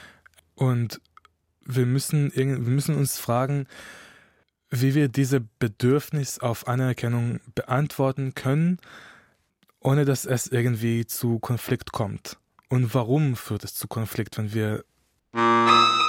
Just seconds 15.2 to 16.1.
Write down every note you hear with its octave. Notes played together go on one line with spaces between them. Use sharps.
A#2
D#6 E6